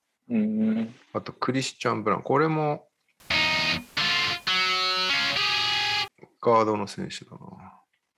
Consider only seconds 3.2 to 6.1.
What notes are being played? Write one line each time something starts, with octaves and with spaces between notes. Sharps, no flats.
E2 D#4
D3 F4
F#3
C#4 F4
G4 G#4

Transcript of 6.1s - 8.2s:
ガードの選手だな。